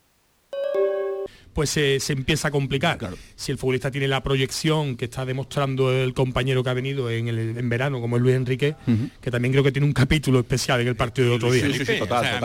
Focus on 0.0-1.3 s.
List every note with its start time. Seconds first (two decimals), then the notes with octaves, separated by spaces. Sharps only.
0.53 C#5
0.64 D5
0.74 G4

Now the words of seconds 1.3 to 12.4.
pues se, empieza a complicar. Si el futbolista tiene la proyección que está demostrando el compañero que ha venido en, el, en verano, como es Luis Enrique, que también creo que tiene un capítulo especial en el partido de otro día.